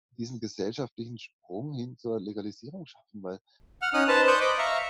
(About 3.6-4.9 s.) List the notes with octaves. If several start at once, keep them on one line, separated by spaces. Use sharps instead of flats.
F#5 F6
C#4 D#4 D#6 F6 F#6
B4 C5 A5
C5 D5 C#6 D#6 F#6 G6
D#5 B5 D6
E5 F5 A#5 C#6